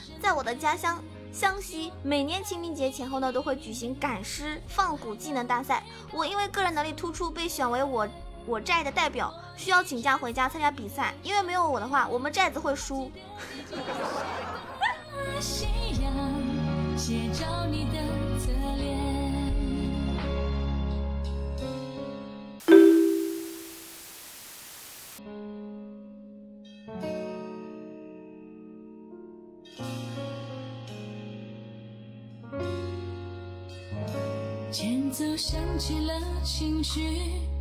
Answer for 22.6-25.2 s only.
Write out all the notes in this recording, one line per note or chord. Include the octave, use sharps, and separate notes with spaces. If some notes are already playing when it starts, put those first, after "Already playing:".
E4 G4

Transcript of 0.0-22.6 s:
在我的家乡。湘西每年清明节前后呢，都会举行赶尸放蛊技能大赛。我因为个人能力突出，被选为我我寨的代表，需要请假回家参加比赛。因为没有我的话，我们寨子会输。